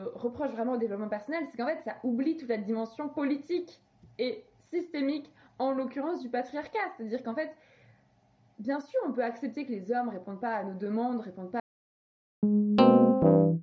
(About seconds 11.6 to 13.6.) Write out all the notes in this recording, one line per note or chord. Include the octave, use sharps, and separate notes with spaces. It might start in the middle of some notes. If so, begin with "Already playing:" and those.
G#3
B2 A#3 C4
G2 E3